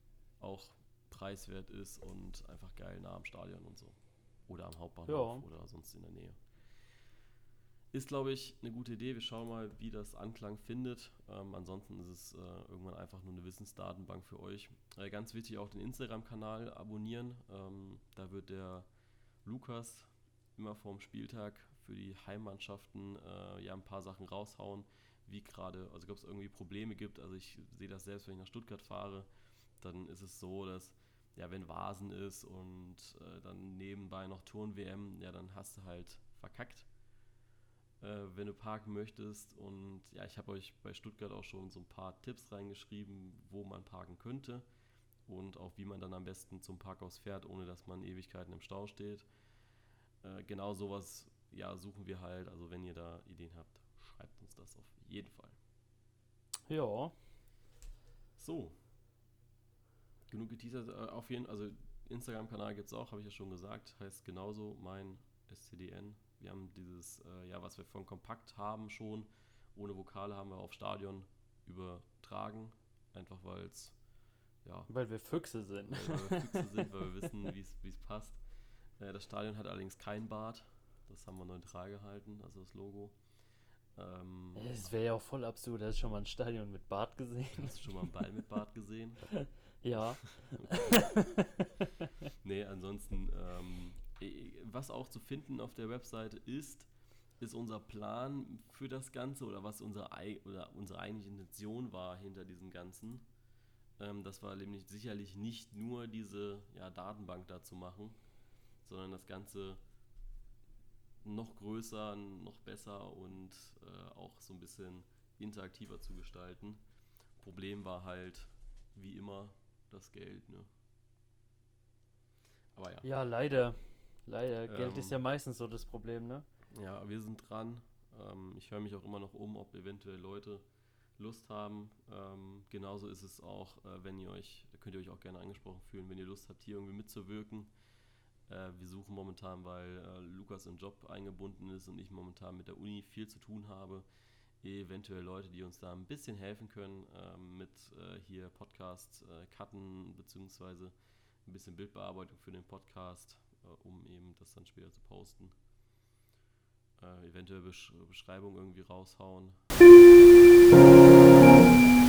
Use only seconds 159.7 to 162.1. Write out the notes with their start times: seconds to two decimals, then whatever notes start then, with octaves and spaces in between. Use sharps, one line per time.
159.80 F4 A6 D7
160.72 C#3 F3 A#4
161.40 B3 G#5 D7